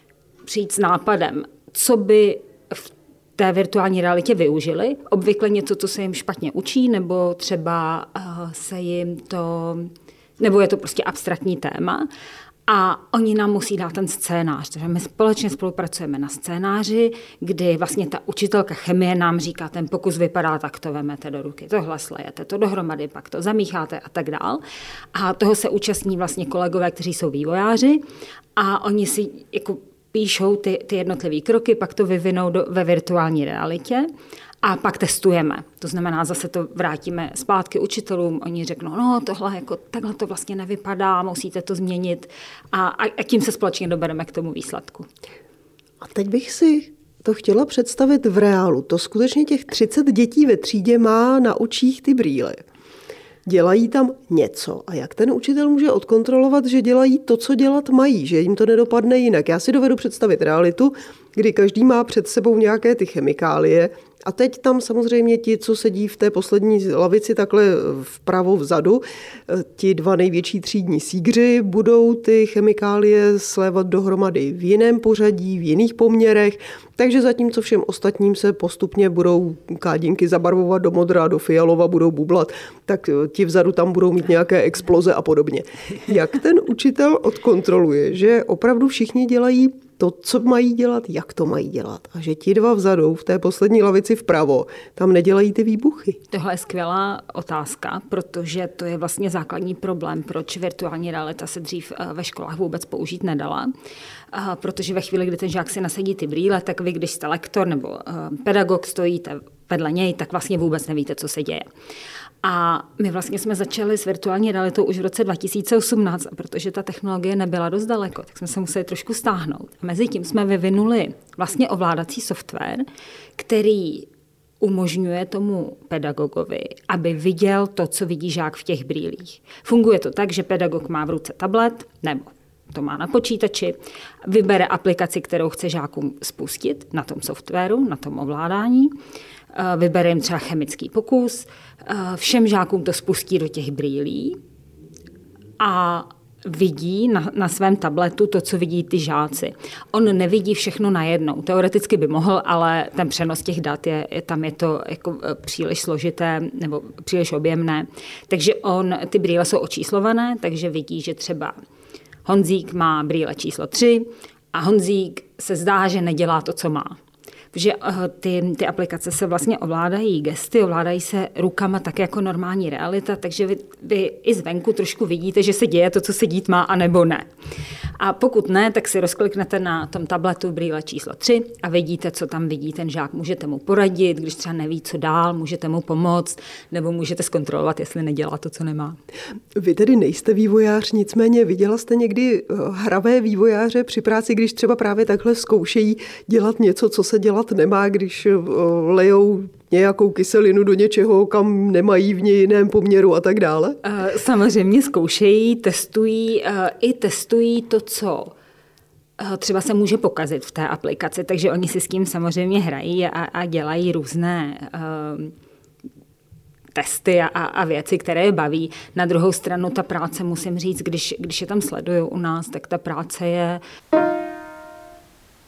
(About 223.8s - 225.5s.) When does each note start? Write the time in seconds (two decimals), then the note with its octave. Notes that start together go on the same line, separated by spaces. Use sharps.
223.93 D#4 F4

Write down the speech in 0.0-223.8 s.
přijít s nápadem, co by v té virtuální realitě využili. Obvykle něco, co se jim špatně učí, nebo třeba uh, se jim to, nebo je to prostě abstraktní téma. A oni nám musí dát ten scénář. Takže my společně spolupracujeme na scénáři, kdy vlastně ta učitelka chemie nám říká, ten pokus vypadá tak, to vemete do ruky, tohle slejete, to dohromady, pak to zamícháte a tak dál. A toho se účastní vlastně kolegové, kteří jsou vývojáři a oni si jako píšou ty, ty jednotlivé kroky, pak to vyvinou do, ve virtuální realitě a pak testujeme. To znamená, zase to vrátíme zpátky učitelům, oni řeknou, no tohle jako, takhle to vlastně nevypadá, musíte to změnit a, a tím se společně dobereme k tomu výsledku. A teď bych si to chtěla představit v reálu. To skutečně těch 30 dětí ve třídě má na očích ty brýle. Dělají tam něco. A jak ten učitel může odkontrolovat, že dělají to, co dělat mají, že jim to nedopadne jinak? Já si dovedu představit realitu, kdy každý má před sebou nějaké ty chemikálie, a teď tam samozřejmě ti, co sedí v té poslední lavici takhle vpravo vzadu, ti dva největší třídní sígři budou ty chemikálie slévat dohromady v jiném pořadí, v jiných poměrech, takže zatímco všem ostatním se postupně budou kádinky zabarvovat do modra, do fialova, budou bublat, tak ti vzadu tam budou mít nějaké exploze a podobně. Jak ten učitel odkontroluje, že opravdu všichni dělají to, co mají dělat, jak to mají dělat. A že ti dva vzadu v té poslední lavici vpravo tam nedělají ty výbuchy. Tohle je skvělá otázka, protože to je vlastně základní problém, proč virtuální realita se dřív eh, ve školách vůbec použít nedala. Protože ve chvíli, kdy ten žák si nasadí ty brýle, tak vy, když jste lektor nebo eh, pedagog, stojíte vedle něj, tak vlastně vůbec nevíte, co se děje. A my vlastně jsme začali s virtuální realitou už v roce 2018, protože ta technologie nebyla dost daleko, tak jsme se museli trošku stáhnout. A mezi tím jsme vyvinuli vlastně ovládací software, který umožňuje tomu pedagogovi, aby viděl to, co vidí žák v těch brýlích. Funguje to tak, že pedagog má v ruce tablet nebo to má na počítači, vybere aplikaci, kterou chce žákům spustit na tom softwaru, na tom ovládání vybere jim třeba chemický pokus, eh, všem žákům to spustí do těch brýlí a vidí na, na svém tabletu to, co vidí ty žáci. On nevidí všechno najednou. Teoreticky by mohl, ale ten přenos těch dat je, je tam je to jako eh, příliš složité nebo příliš objemné. Takže on, ty brýle jsou očíslované, takže vidí, že třeba Honzík má brýle číslo 3 a Honzík se zdá, že nedělá to, co má že eh, ty, ty aplikace se vlastně ovládají gesty, ovládají se rukama tak jako normální realita, takže vy, vy i zvenku trošku vidíte, že se děje to, co se dít má, anebo ne. A pokud ne, tak si rozkliknete na tom tabletu brýle číslo 3 a vidíte, co tam vidí ten žák. Můžete mu poradit, když třeba neví, co dál, můžete mu pomoct, nebo můžete zkontrolovat, jestli nedělá to, co nemá. Vy tedy nejste vývojář, nicméně viděla jste někdy eh, hravé vývojáře při práci, když třeba právě takhle zkoušejí dělat něco, co se dělat nemá, když eh, lejou nějakou kyselinu do něčeho, kam nemají v něj jiném poměru a tak dále? Eh, samozřejmě zkoušejí, testují, i testují to, co třeba se může pokazit v té aplikaci, takže oni si s tím samozřejmě hrají a, a dělají různé testy a, a věci, které je baví. Na druhou stranu ta práce, musím říct, když, když je tam sleduju u nás, tak ta práce je